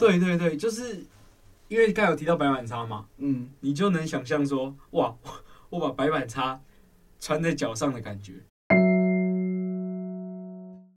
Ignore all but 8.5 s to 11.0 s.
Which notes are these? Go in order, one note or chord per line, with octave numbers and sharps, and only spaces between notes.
F#3 E5 C7